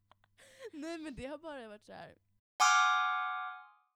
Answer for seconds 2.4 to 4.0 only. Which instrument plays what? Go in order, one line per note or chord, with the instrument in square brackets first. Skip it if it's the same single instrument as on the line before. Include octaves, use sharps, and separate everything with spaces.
[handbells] F#5 G#5 C6 D6 D#6 F6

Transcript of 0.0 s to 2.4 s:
Nej men det har bara varit så här.